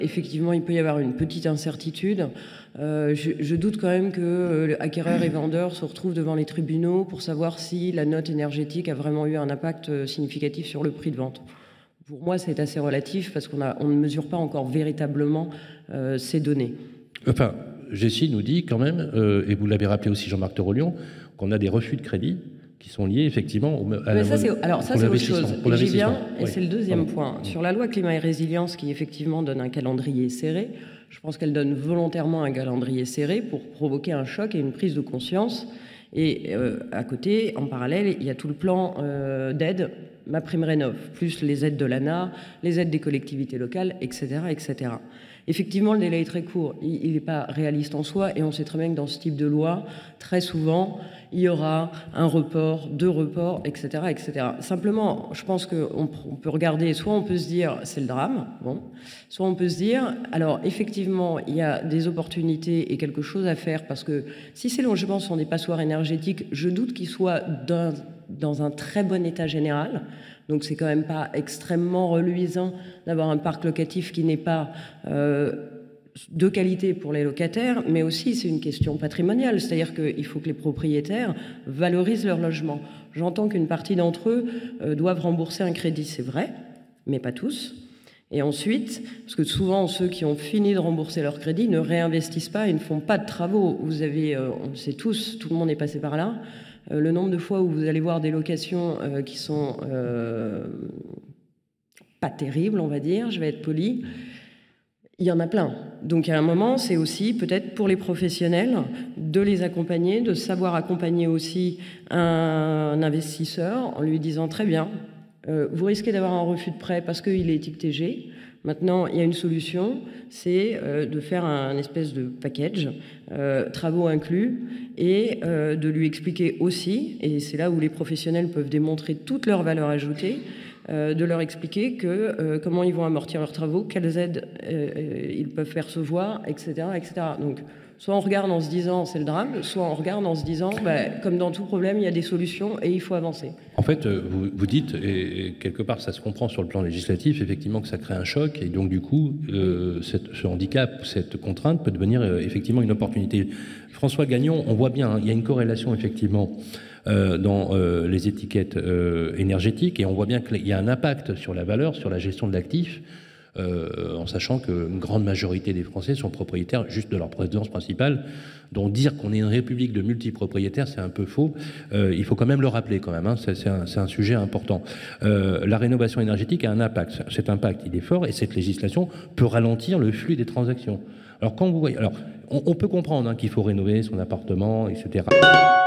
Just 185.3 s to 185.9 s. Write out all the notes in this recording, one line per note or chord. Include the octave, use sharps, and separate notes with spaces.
C#5
F#5
C#6